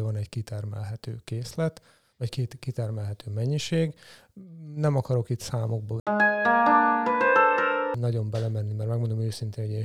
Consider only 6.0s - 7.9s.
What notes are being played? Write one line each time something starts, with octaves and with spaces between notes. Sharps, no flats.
G#3
G#5
A#3
D4
B4
C5
A4
A#4